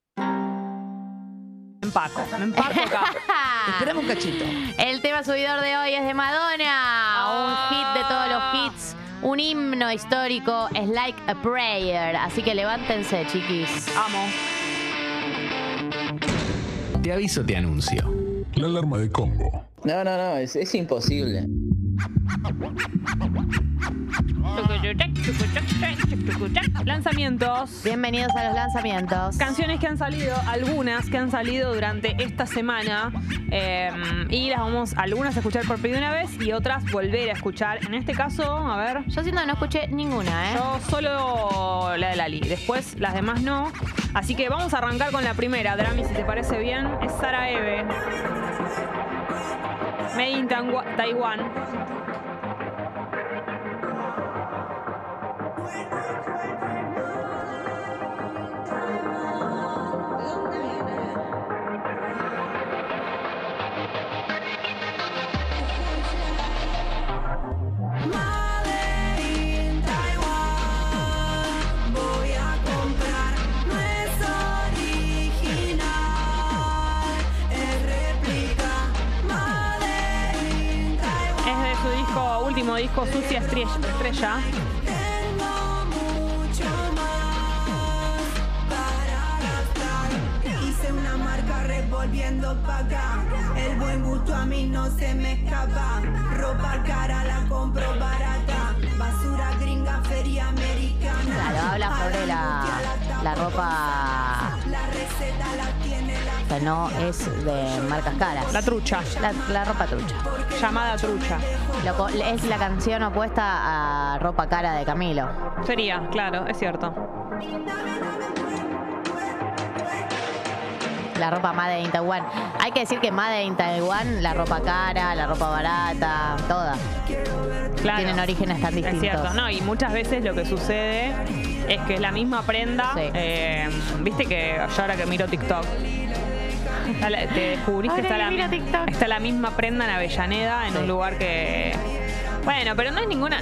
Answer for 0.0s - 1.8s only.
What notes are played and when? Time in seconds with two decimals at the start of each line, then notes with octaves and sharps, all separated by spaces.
0.17 G3 C4 A#5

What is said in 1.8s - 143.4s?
empaco, me empaco acá. Esperamos un cachito. El tema subidor de hoy es de Madonna. Un hit de todos los hits. Un himno histórico. Es like a prayer. Así que levántense, chiquis. Amo. Te aviso, te anuncio. La alarma de Congo. No, no, no, es, es imposible. Lanzamientos. Bienvenidos a los lanzamientos. Canciones que han salido, algunas que han salido durante esta semana eh, y las vamos algunas a escuchar por primera vez y otras volver a escuchar. En este caso, a ver, Yo siento que no escuché ninguna, ¿eh? yo solo la de Lali, después las demás no. Así que vamos a arrancar con la primera, Drami, si te parece bien. Es Sara Eve. Made in Tangua- Taiwan. Disco, Sucia Estrella. Estrella. Tengo mucho más para gastar. Hice una marca revolviendo pa' acá. El buen gusto a mí no se me escapa. Ropa cara la compro barata. Basura gringa, feria americana. Claro, habla sobre la, la ropa que no es de marcas caras. La trucha. La, la ropa trucha. Llamada trucha. Lo es la canción opuesta a ropa cara de Camilo. Sería, claro, es cierto. La ropa Made in Taiwan. Hay que decir que Made in Taiwan, la ropa cara, la ropa barata, toda. Claro. Tienen orígenes tan Es distintos. cierto, no, y muchas veces lo que sucede es que es la misma prenda. Sí. eh, Viste que yo ahora que miro TikTok, está la- te descubrís que Ahora está que la, está la misma prenda en Avellaneda, en Sí. un lugar que. Bueno, pero no es ninguna,